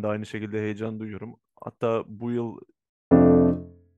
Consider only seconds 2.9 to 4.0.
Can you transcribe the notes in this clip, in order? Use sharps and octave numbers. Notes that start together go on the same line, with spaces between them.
F2 C3 F3 A3 D4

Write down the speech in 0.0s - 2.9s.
de aynı şekilde heyecan duyuyorum. Hatta bu yıl